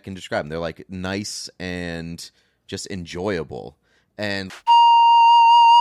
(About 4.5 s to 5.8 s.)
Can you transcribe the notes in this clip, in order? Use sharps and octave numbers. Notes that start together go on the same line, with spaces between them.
A#5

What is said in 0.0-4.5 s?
can describe them. They're like nice and just enjoyable, and